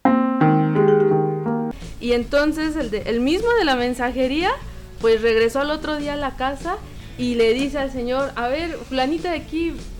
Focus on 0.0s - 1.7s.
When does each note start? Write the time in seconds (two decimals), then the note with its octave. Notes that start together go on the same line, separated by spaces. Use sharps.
0.05 A#3 C4
0.40 D#3 G#3
0.75 G#3 G4
0.88 G#4
1.00 G4
1.11 D#3
1.46 A#3